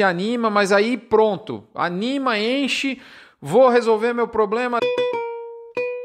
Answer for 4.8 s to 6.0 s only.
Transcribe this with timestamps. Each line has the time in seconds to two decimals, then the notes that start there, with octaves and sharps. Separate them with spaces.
4.82 B4
4.98 B4
5.13 A#4
5.77 B4